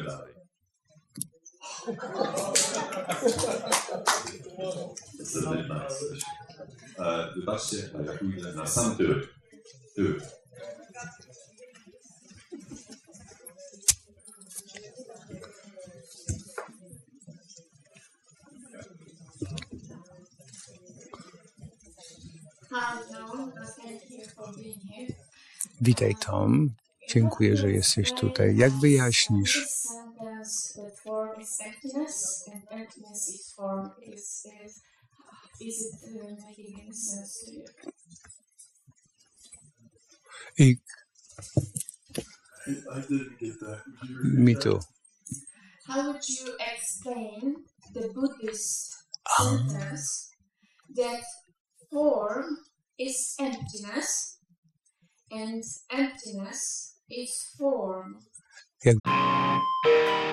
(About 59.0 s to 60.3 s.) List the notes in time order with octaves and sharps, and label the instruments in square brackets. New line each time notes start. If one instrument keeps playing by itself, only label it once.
[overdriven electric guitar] B1 C#3 [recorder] C6
[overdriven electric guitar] D#3 G3 [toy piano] A#4
[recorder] B5